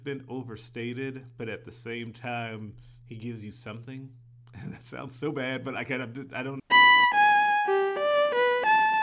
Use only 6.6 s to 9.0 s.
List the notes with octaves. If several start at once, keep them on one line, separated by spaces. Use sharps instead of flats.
B5
G#5
G4
D5
B4
A5